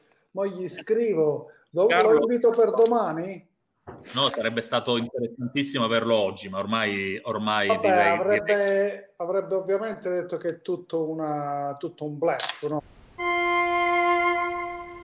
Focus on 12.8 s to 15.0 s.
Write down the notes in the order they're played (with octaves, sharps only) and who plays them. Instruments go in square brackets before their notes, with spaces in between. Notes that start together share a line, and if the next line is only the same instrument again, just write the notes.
[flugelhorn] F4 [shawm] C6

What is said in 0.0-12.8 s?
ma gli scrivo, Do- Carlo- lo invito per domani? No, sarebbe stato interessantissimo averlo oggi, ma ormai, ormai Vabbè, direi, direi- avrebbe, avrebbe ovviamente detto che è tutto, una, tutto un bluff, no?